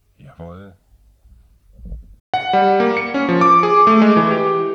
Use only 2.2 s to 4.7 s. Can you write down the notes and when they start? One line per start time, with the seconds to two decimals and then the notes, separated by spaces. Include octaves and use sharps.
2.34 F#5
2.53 G3
2.80 A#3
2.97 C#7
3.14 C#4
3.29 F3
3.41 D6
3.63 G#4
3.87 A3
4.02 G#3
4.17 E3
4.31 G4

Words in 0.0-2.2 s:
Jawohl.